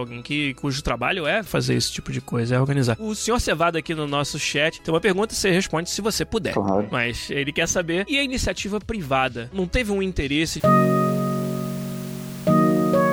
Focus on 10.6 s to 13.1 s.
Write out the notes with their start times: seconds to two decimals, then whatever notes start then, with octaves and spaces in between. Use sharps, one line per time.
10.64 C#3 F#3 A#3 D#5
12.47 D#3 F#3 A#3 D#5
12.93 C#5